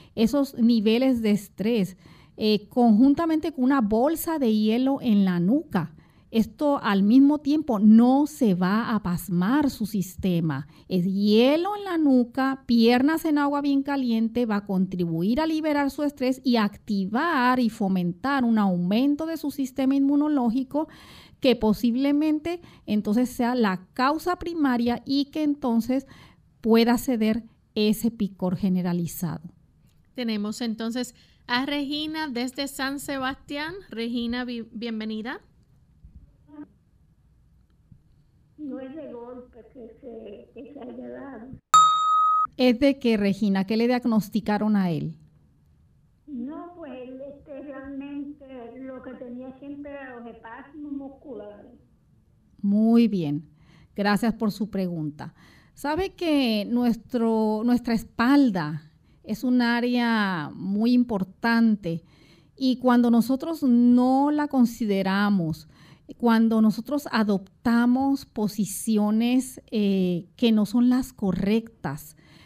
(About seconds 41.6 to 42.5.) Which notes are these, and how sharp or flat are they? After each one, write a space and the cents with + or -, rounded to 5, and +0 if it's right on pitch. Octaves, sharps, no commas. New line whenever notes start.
D#6 +25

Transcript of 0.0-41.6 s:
esos niveles de estrés. Eh, conjuntamente con una bolsa de hielo en la nuca. Esto al mismo tiempo no se va a pasmar su sistema. Es hielo en la nuca, piernas en agua bien caliente, va a contribuir a liberar su estrés y activar y fomentar un aumento de su sistema inmunológico que posiblemente entonces sea la causa primaria y que entonces pueda ceder ese picor generalizado. Tenemos entonces a Regina desde San Sebastián. Regina, bienvenida. No es de golpe que se, haya dado.